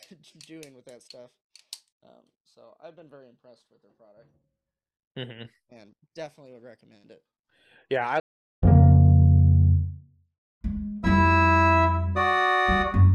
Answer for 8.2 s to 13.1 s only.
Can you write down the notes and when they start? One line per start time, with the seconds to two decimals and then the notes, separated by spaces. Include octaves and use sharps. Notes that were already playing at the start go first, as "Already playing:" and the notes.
8.63 F2 C#3 A#3
10.64 G#3
11.04 F2 G3 E4 E5 E6
12.16 F#4 D5 D#6
12.68 G3
12.94 F#2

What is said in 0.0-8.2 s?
doing with that stuff. Um, so I've been very impressed with their product, hmm and definitely would recommend it. Yeah, I